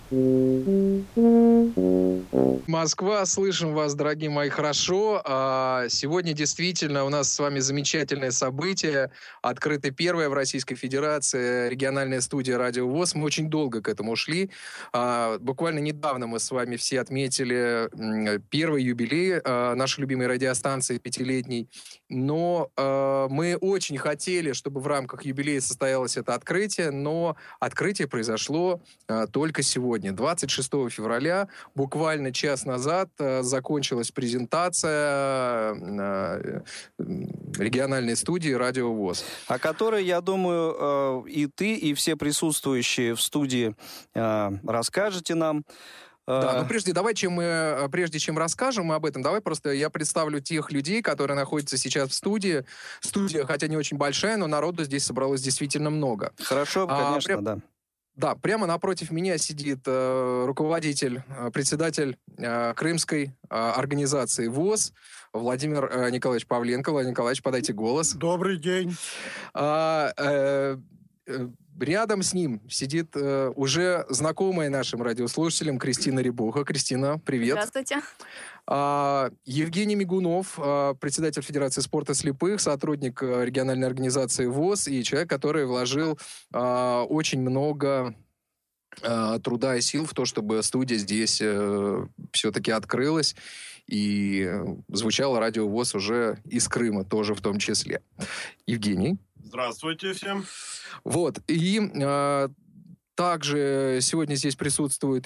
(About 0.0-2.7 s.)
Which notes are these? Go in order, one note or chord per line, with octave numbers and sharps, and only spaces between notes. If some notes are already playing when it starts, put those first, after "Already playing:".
C3
G3
A#3
F#2
C2